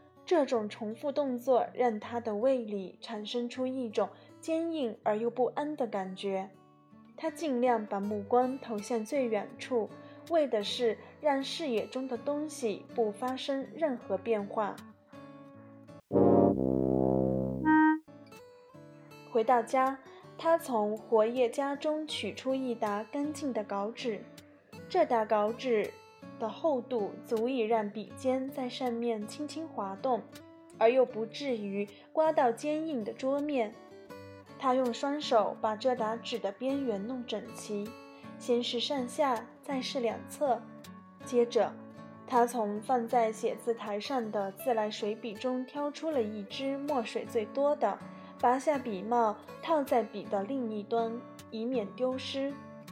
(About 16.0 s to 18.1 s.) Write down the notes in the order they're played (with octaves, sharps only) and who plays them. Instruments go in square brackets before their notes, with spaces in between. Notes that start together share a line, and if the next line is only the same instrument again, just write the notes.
[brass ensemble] G2 A#2 C#3
C2
[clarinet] D#4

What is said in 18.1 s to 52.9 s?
回到家，他从活页夹中取出一沓干净的稿纸，这沓稿纸的厚度足以让笔尖在上面轻轻滑动。而又不至于刮到坚硬的桌面。他用双手把这沓纸的边缘弄整齐，先是上下，再是两侧。接着，他从放在写字台上的自来水笔中挑出了一支墨水最多的，拔下笔帽套在笔的另一端，以免丢失。